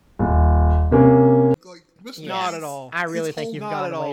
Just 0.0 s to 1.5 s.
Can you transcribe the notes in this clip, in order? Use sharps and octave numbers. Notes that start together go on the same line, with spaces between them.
D#1
C3 A#3 C#4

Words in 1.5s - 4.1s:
Like Mr. Not at all. I really his think whole- you've not gone way